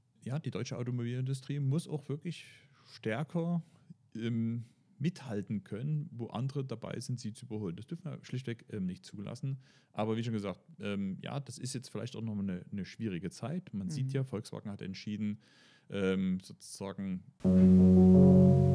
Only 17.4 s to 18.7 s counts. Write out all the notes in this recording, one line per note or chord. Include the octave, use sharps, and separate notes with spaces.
F#2
F#2
F#2
F#3
C#3
C#3
F#2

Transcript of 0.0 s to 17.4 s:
ja, die deutsche Automobilindustrie muss auch wirklich stärker ähm, mithalten können, wo andere dabei sind, sie zu überholen. Das dürfen wir schlichtweg ähm, nicht zulassen. Aber wie schon gesagt, ähm, ja, das ist jetzt vielleicht auch noch eine, eine schwierige Zeit. Man mhm. sieht ja, Volkswagen hat entschieden, ähm, sozusagen